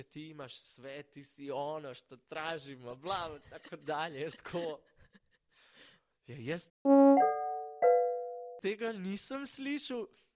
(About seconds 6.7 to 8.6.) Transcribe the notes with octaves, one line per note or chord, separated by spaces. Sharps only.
C#4
A4 D5 F#5
B4 D5 F5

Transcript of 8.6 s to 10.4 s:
tega nisem slišal,